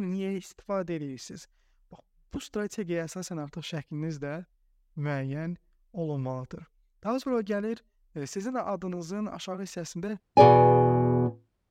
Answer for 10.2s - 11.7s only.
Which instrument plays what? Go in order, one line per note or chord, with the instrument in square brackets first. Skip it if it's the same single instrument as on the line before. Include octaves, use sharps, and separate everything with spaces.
[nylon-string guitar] E2 B2 G#4 D5 G#5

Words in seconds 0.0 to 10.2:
niyə istifadə edirsiniz? Bax, bu strategiyaya əsasən artıq şəkliniz də müəyyən olunmalıdır. Daha sonra gəlir Sizin adınızın aşağı hissəsində